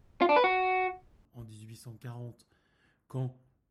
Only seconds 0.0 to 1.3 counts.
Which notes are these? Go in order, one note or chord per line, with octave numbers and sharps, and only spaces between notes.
F4
D4
B4
F#4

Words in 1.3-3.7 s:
en 1840, quand,